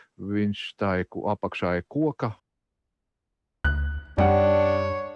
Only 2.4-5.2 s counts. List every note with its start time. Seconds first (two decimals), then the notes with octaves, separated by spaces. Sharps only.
3.64 D2 F#6
4.18 F#2 G3 D4 C#5 F#5